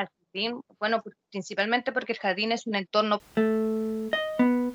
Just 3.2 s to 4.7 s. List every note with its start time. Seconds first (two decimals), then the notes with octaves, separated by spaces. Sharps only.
3.37 A3
4.13 D#5
4.39 B3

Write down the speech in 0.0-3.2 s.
al jardín, bueno, principalmente porque el jardín es un entorno